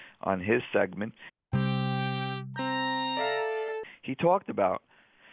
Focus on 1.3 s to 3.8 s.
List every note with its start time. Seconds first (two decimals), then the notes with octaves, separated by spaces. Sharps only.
1.53 C3 G3 C4 G4 G5
2.56 C4 A#5 G6
3.17 A4 D5 E5 F5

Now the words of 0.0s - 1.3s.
on his segment,